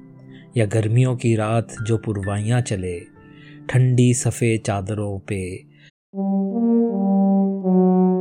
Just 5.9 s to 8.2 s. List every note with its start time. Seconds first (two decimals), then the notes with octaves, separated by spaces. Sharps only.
6.14 G3
6.52 A#3
6.89 G3
7.64 F#3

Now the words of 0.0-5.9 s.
या गर्मियों की रात जो पुरवाइयाँ चले, ठंडी सफ़ेद चादरों पे